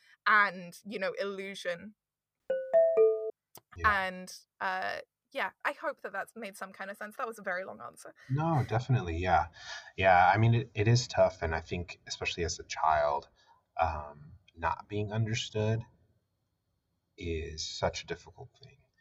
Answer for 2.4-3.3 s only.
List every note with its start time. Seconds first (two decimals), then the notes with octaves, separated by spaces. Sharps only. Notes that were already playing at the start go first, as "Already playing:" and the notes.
2.50 C5
2.74 E5
2.97 A4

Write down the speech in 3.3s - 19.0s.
Yeah. and uh yeah i hope that that's made some kind of sense that was a very long answer No, definitely. Yeah. Yeah. I mean, it, it is tough. And I think, especially as a child, um, not being understood is such a difficult thing.